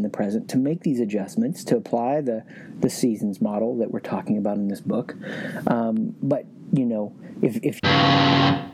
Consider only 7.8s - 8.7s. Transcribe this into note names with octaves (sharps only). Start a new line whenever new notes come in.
G2 C#3